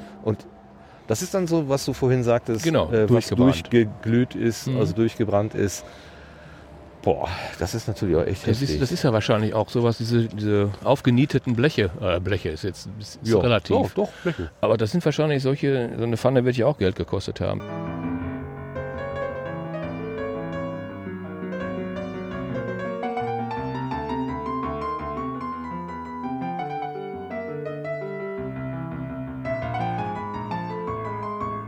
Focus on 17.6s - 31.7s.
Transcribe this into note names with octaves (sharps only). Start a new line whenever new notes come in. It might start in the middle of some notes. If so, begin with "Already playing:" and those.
Already playing: G#2 D5
E3
G#1
F2
F#1
F#1
F#1
F#1 C5
F#1 C#5
F#1
C#5
C5
F#1
C5
E3 C#5
E3
D#5
G#1 D5
A3
G#1 C#5
E3
G#1 C#5
G2
G2
F#3
D#3
F#3
C5
G#1 C#5
F#3
G#1 D5
F#3
C2 C#5
A#2
C5
F#3 C5
C#5
A#3
A#3 F#5
A#2 F#5
G5
A#3
A5
C2
C3 A#5
D2 A5
C3 A#5
D2 B5
C3 C6
D2 C#6
D#3 C6
D2 C6
C3 C#6
E2
C6
E2
B5
F3
E2 B5
E2 B5
C3 G5
F3 G5
D3 F#5
G5
D3
F#5
G3
F#2
A#3 E5
D3
D3 D#5
D3 E5
G3
G3
C2
C2
E3
C2
C2
C2
A#1 E5
A#1 F5
F#5
F3 G5
G#2 G#5
G#2 B5
A#1 A#5
F3 A5
A3 B5
A1 C#6
G#3 B5
G#3 C6
A1 C#6